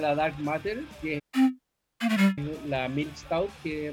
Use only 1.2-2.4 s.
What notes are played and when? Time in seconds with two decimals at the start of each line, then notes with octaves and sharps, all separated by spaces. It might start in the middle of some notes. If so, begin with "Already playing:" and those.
1.35 C4
2.01 A#3
2.09 A3
2.18 G3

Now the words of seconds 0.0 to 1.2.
la Dark Matter, que